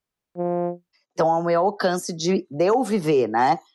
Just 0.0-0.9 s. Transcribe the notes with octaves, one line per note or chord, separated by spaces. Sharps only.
F3